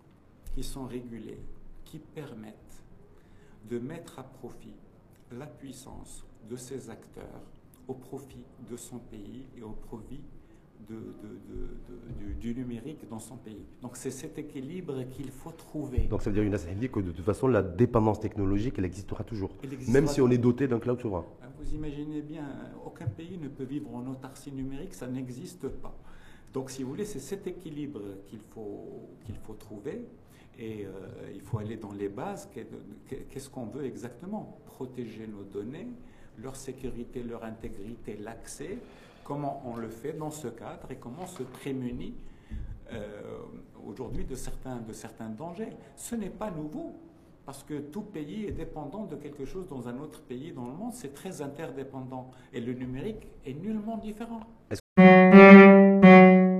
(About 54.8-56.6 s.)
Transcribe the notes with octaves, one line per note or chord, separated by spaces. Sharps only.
F#3
G3
F#3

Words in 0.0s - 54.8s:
qui sont régulés, qui permettent de mettre à profit la puissance de ces acteurs au profit de son pays et au profit du, numérique dans son pays. Donc c'est cet équilibre qu'il faut trouver. Donc ça veut dire une que de toute façon la dépendance technologique elle existera toujours, même si on est doté d'un cloud souverain. Ah, vous imaginez bien, aucun pays ne peut vivre en autarcie numérique, ça n'existe pas. Donc si vous voulez, c'est cet équilibre qu'il faut, qu'il faut trouver. Et euh, il faut aller dans les bases. Qu'est-ce qu'on veut exactement? Protéger nos données, leur sécurité, leur intégrité, l'accès. Comment on le fait dans ce cadre et comment on se prémunit euh, aujourd'hui de certains, de certains dangers. Ce n'est pas nouveau. Parce que tout pays est dépendant de quelque chose dans un autre pays dans le monde. C'est très interdépendant. Et le numérique est nullement différent. Est-ce